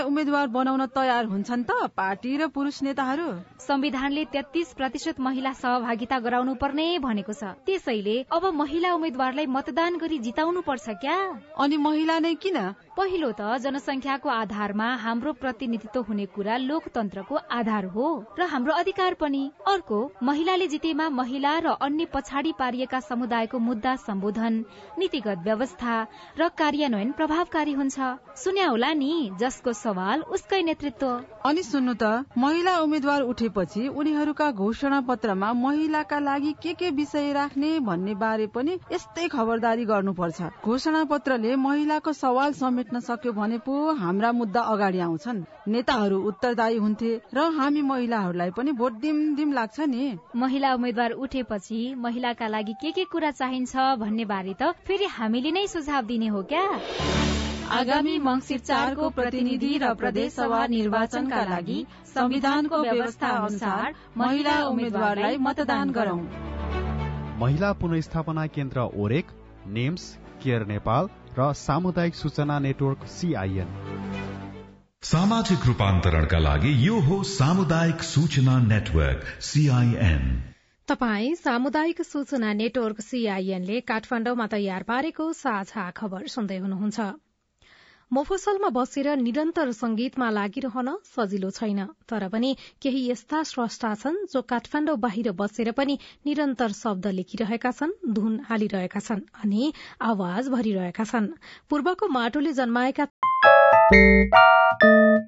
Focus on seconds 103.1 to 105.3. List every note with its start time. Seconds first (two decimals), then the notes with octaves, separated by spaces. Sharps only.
103.23 C6
103.43 C#5 D5 E5 G#5 E6 G#6
103.73 E5 A5 D#6
103.91 A#1 G3 A4 A#6 C7 C#7
104.33 E5 F#5 A#5 D6 F6
104.81 A3 D#5 A6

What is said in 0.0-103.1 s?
उम्मेद्वार बनाउन तयार हुन्छन् त पार्टी र पुरुष नेताहरू। संविधानले तेत्तीस प्रतिशत महिला सहभागिता गराउनु पर्ने भनेको छ। त्यसैले अब महिला उम्मेद्वारलाई मतदान गरी जिताउनु पर्छ क्या? अनि महिला नै किन? पहिलो त जनसंख्याको आधारमा हाम्रो प्रतिनिधित्व हुने कुरा लोकतन्त्रको आधार हो र हाम्रो अधिकार पनि। अर्को महिलाले जितेमा महिला र अन्य पछाडि पारिएका समुदायको मुद्दा सम्बोधन नीतिगत व्यवस्था र कार्यान्वयन प्रभावकारी हुन्छ। सुन्या होला नि जसको सवाल उसकै नेतृत्व। अनि सुन्नु त महिला उम्मेद्वार उठेपछि उनीहरूका घोषणा पत्रमा महिलाका लागि के के विषय राख्ने भन्ने बारे पनि यस्तै खबरदारी गर्नुपर्छ। घोषणा पत्रले महिलाको सवाल समेट्न सक्यो भने पो हाम्रा मुद्दा अगाडि आउँछन्। नेताहरू उत्तरदायी हुन्थे र हामी महिलाहरूलाई पनि भोट दिम दिम लाग्छ नि। महिला उम्मेद्वार उठेपछि महिलाका लागि के के कुरा चाहिन्छ भन्ने बारे त फेरि हामीले नै सुझाव दिने हो क्या? आगामी मंगिर चारको प्रतिनिधि र प्रदेश सभा निर्वाचनका लागि संविधानको व्यवस्था अनुसार महिला उम्मेद्वारलाई मतदान गरौं। महिला पुनस्थापना केन्द्र ओरेक नेम्स केयर नेपाल र सामुदायिक सूचना नेटवर्क सीआईएन सामाजिक रूपान्तरणका लागि यो हो सामुदायिक सूचना नेटवर्क सीआईएन तपाई सामुदायिक सूचना नेटवर्क सीआईएनले काठमाण्डुमा तयार पारेको साझा खबर सुन्दै हुनुहुन्छ। मोफसलमा बसेर निरन्तर संगीतमा लागिरहन सजिलो छैन। तर पनि केही यस्ता स्रष्टा छन् जो काठमाण्डु बाहिर बसेर पनि निरन्तर शब्द लेखिरहेका छन् धुन हालिरहेका छन् अनि आवाज भरिरहेका छन्। पूर्वको माटोले जन्माएका